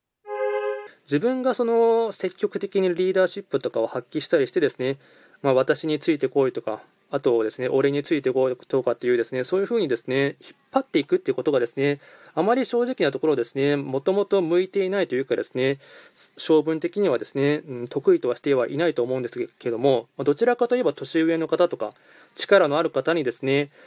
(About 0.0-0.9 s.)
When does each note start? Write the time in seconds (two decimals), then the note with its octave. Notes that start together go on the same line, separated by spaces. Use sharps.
0.24 G#4 C5